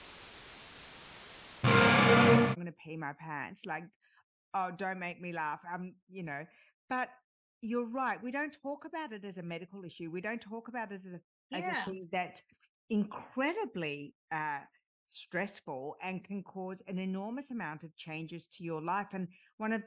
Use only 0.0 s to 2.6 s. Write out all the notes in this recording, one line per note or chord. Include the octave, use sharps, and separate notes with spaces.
C2 A#3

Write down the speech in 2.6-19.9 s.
going to pee my pants," like, "Oh, don't make me laugh." I'm, you know, but you're right. We don't talk about it as a medical issue. We don't talk about it as a yeah. as a thing that's incredibly uh, stressful and can cause an enormous amount of changes to your life and one of